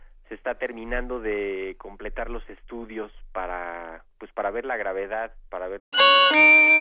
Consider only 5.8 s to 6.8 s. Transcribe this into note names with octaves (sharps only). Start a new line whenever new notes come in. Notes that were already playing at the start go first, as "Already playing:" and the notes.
C#5 F#6
D#4 D7